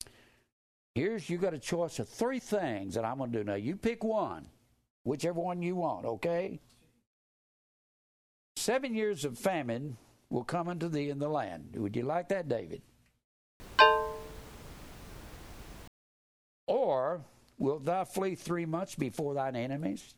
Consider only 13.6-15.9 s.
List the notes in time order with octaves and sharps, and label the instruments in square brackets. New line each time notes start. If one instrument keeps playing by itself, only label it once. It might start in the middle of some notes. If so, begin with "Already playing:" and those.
[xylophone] A4 D#5 A5 C6 G6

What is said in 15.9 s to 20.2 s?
Or wilt thou flee three months before thine enemies?